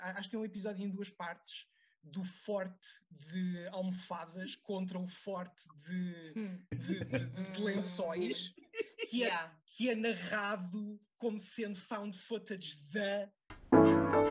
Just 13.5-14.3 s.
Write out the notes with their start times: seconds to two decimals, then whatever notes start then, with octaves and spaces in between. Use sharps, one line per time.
13.72 G2 E3 A3 C#4 E4
14.13 D4 A4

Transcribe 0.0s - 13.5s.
Acho que é um episódio em duas partes do forte de almofadas contra o forte de, de, de, de lençóis, que é, yeah. que é narrado como sendo found footage da,